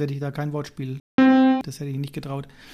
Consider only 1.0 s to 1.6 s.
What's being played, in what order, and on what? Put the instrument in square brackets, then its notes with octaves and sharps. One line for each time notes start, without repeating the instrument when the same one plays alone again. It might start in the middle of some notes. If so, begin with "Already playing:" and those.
[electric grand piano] C4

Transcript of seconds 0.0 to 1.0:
hätte ich da kein Wortspiel,